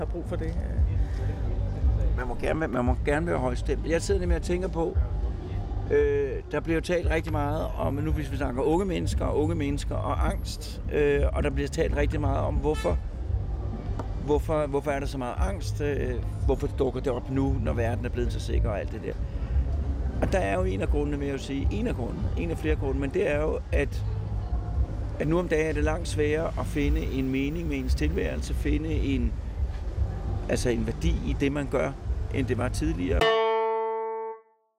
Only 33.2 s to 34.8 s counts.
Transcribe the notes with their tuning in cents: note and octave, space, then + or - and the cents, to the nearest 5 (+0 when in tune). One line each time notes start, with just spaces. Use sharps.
A3 +25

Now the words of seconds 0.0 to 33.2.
brug for det. Man må gerne, man må gerne være højstemt. Jeg sidder nemlig og tænker på, øh, der bliver talt rigtig meget om, nu hvis vi snakker unge mennesker, unge mennesker og angst, øh, og der bliver talt rigtig meget om, hvorfor hvorfor, hvorfor er der så meget angst? Øh, hvorfor dukker det op nu, når verden er blevet så sikker og alt det der? Og der er jo en af grundene, med at sige, en af grundene, en af flere grunde, men det er jo, at, at nu om dagen er det langt sværere at finde en mening med ens tilværelse, finde en, altså en værdi i det, man gør, end det var tidligere,